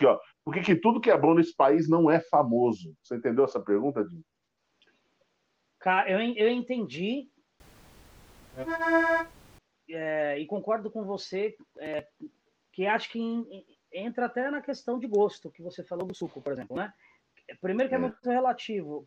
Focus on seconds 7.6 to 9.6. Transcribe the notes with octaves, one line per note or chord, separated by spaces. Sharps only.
C3
E4
E4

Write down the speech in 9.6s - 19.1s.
é, e concordo com você, é, que acho que entra até na questão de gosto, que você falou do suco, por exemplo, né? Primeiro que é, é muito relativo,